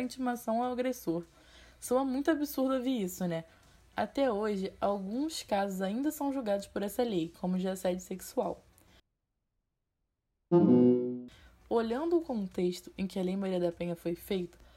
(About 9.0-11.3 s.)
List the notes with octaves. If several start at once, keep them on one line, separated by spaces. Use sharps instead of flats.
F3
G#2
B2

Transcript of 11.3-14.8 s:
Olhando o contexto em que a Lei Maria da Penha foi feita,